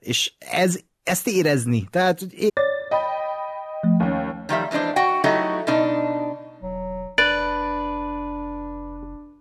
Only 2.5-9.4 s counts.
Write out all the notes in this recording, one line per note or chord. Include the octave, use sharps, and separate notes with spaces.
C#5 D5 D6 A6
D#5 G5 B5
F3 A3
D#2 C#4
D#3 F3 G3 E5
E2 E3 G#3 D4 C5
F#4 F#5 G5
F#3 A3 D#4 E4 F#4 G4
B2 D4 D#4
E1 F#3
F1 D4 B4 D5